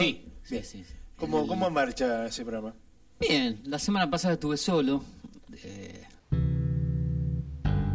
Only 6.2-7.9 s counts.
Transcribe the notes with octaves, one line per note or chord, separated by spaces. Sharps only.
D2 C3 E3
G1 F#2 D3